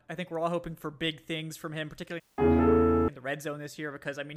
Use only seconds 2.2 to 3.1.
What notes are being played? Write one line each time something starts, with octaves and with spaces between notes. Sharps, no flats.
E2 C#3 E3 G#4
A4